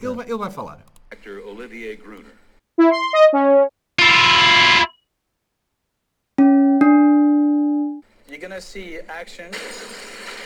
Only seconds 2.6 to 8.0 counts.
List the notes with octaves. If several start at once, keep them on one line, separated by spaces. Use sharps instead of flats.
E4
C6
D#5
C#4
E4 F4
C#4
D4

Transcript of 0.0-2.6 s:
ele, vai, ele vai falar. Actor Olivier Gruner.